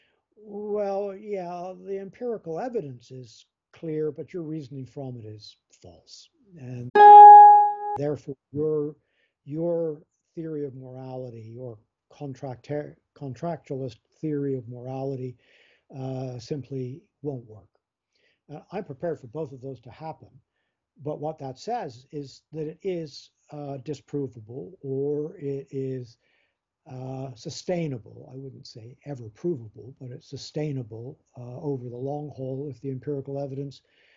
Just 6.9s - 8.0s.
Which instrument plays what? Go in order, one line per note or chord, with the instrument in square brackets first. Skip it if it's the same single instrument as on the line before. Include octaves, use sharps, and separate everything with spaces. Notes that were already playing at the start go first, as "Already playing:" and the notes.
[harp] G#4 G#5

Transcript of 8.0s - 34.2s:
therefore your your theory of morality, your contract contractualist theory of morality, uh, simply won't work. Uh, I'm prepared for both of those to happen. But what that says is that it is uh, disprovable or it is uh, sustainable. I wouldn't say ever provable, but it's sustainable uh, over the long haul if the empirical evidence